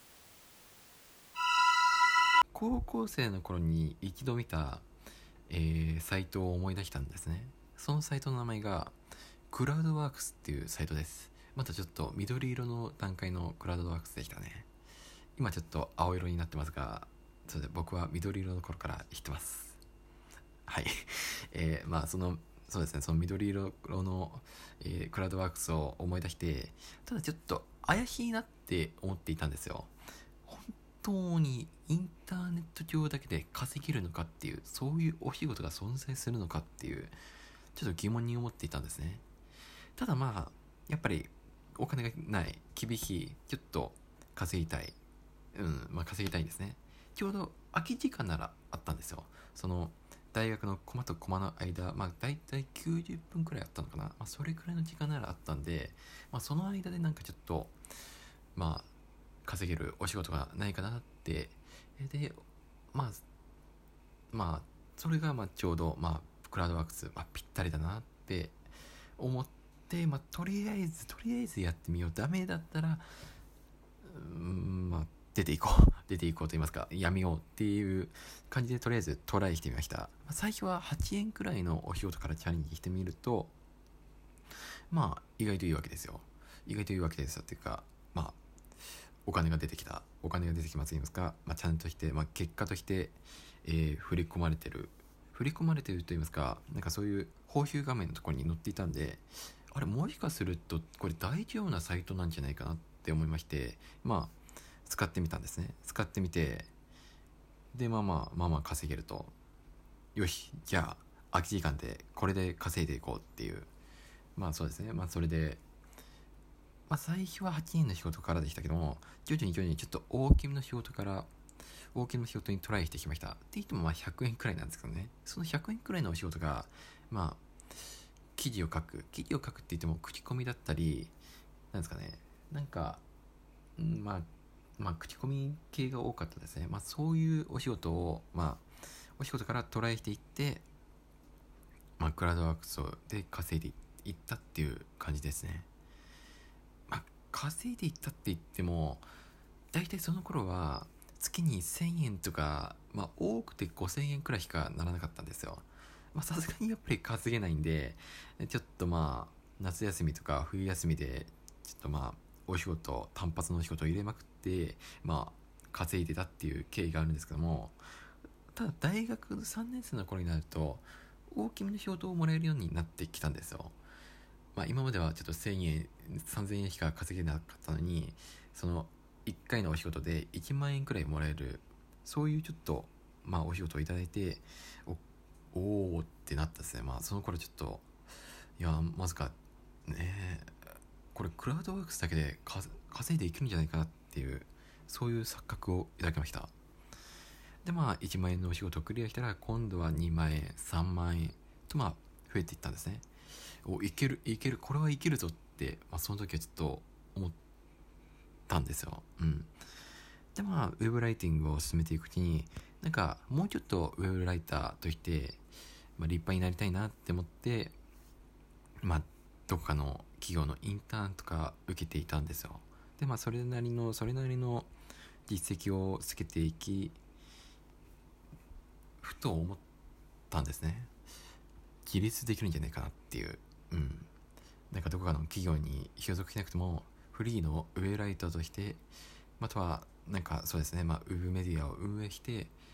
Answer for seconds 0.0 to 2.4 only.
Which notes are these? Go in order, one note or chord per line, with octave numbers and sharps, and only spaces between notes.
B5 E6 F6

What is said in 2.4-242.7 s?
高校生の頃に一度見た、えーサイトを思い出したんですね。そのサイトの名前が、クラウドワークスっていうサイトです。またちょっと緑色の段階のクラウドワークスでしたね。今ちょっと青色になってますが、それで僕は緑色の頃から知ってます。はい。えーまあその、そうですね、その緑色の、えークラウドワークスを思い出して、ただちょっと怪しいなって思っていたんですよ。本当にインターネット上だけで稼げるのかっていう、そういうお仕事が存在するのかっていう、ちょっと疑問に思っていたんですね。ただまあ、やっぱりお金がない、厳しい、ちょっと稼ぎたい。うん、まあ稼ぎたいんですね。ちょうど空き時間ならあったんですよ。その、大学のコマとコマの間、まあ大体90分くらいあったのかな。まあそれくらいの時間ならあったんで、まあその間でなんかちょっと、まあ、稼げるお仕事がないかなって。で、まあ、まあ、それがまあちょうど、まあ、クラウドワークス、まあ、ぴったりだなって思って、まあ、とりあえず、とりあえずやってみよう。ダメだったら、うん、まあ、出ていこう。出ていこうと言いますか、やめようっていう感じで、とりあえずトライしてみました。まあ、最初は8円くらいのお仕事からチャレンジしてみると、まあ、意外といいわけですよ。意外といいわけですよ。っていうか、まあ、お金が出てきた。お金が出てきますと言いますか、まあ、ちゃんとして、まあ、結果として、えー振り込まれてる。振り込まれてると言いますか、なんかそういう報酬画面のところに載っていたんで、あれ、もしかすると、これ大丈夫なサイトなんじゃないかなって思いまして、まあ、使ってみたんですね。使ってみて、で、まあまあ、まあまあ稼げると。よし、じゃあ、空き時間でこれで稼いでいこうっていう。まあそうですね。まあそれで、まあ最初は8人の仕事からでしたけども、徐々に徐々にちょっと大きめの仕事から、大きめの仕事にトライしてきました。って言ってもまあ100円くらいなんですけどね。その100円くらいのお仕事が、まあ、記事を書く。記事を書くって言っても口コミだったり、なんですかね。なんか、うんまあ、まあ、口コミ系が多かったですね。まあ、そういうお仕事を、まあ、お仕事からトライしていって、まあ、クラウドワークスで稼いでいったっていう感じですね。まあ、稼いでいったって言っても、大体その頃は、月に1000円とか、まあ、多くて5000円くらいしかならなかったんですよ。まあ、さすがにやっぱり稼げないんで、ちょっとまあ、夏休みとか冬休みで、ちょっとまあ、お仕事、単発のお仕事を入れまくって、まあ、稼いでたっていう経緯があるんですけども、ただ大学3年生の頃になると、大きめの仕事をもらえるようになってきたんですよ。まあ、今まではちょっと1000円、3000円しか稼げなかったのに、その 1回のお仕事で1万円くらいもらえる、そういうちょっと、まあ、お仕事をいただいて、おおってなったですね。まあ、その頃ちょっと、いや、まさか、ねこれクラウドワークスだけで稼いでいけるんじゃないかなっていう、そういう錯覚をいただきました。で、まあ、1万円のお仕事をクリアしたら、今度は2万円、3万円 と、まあ、増えていったんですね。お、いける、いける、これはいけるぞって、まあ、その時はちょっと思ったんですよ。うん。で、まあ、ウェブライティングを進めていくうちに、なんか、もうちょっとウェブライターとして、まあ、立派になりたいなって思って、まあ、どこかの企業のインターンとか受けていたんですよ。で、まあ、それなりの、それなりの実績をつけていき、ふと思ったんですね。自立できるんじゃないかなっていう。うん。なんかどこかの企業に所属しなくても、フリーのウェイライターとして、または、なんかそうですね、まあ、ウェブメディアを運営して、